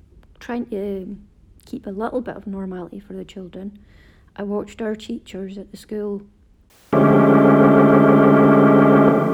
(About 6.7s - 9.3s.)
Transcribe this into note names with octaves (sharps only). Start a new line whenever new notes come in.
D3 F3 G#3 A3 C#4 G4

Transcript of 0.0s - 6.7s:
trying to keep a little bit of normality for the children. I watched our teachers at the school